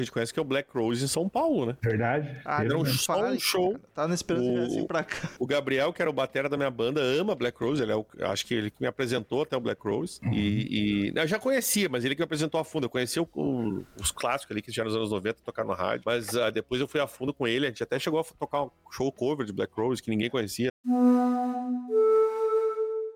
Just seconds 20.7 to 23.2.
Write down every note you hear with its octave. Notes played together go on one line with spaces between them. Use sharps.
B3
A4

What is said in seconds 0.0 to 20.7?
gente conhece, que é o Black Rose em São Paulo, né? Verdade. Ah, Era um, não um show. Tava na esperança que O- viessem pra cá. O Gabriel, que era o batera da minha banda, ama Black Rose. Ele é o, acho que ele que me apresentou até o Black Rose. E, e- eu já conhecia, mas ele que me apresentou a fundo. Eu conhecia o- o- os clássicos ali que já nos anos 90 tocaram na rádio. Mas ah, depois eu fui a fundo com ele. A gente até chegou a tocar um show cover de Black Rose que ninguém conhecia,